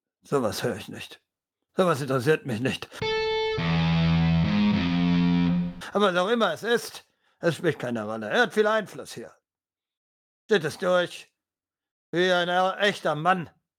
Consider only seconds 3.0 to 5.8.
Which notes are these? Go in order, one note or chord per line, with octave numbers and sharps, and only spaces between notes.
A4
E2
G#2
F2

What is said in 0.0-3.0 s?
sowas höre ich nicht. Sowas interessiert mich nicht.